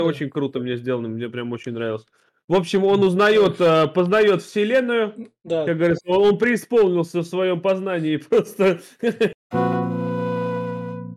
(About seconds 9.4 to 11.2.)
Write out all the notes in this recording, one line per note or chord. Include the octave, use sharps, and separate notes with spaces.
A#2 F3 C4 F#4 B4
B4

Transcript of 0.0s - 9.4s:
очень круто мне сделано, мне прям очень нравилось. В общем, он узнает, э, познает вселенную, да. как говорится, он преисполнился в своем познании просто.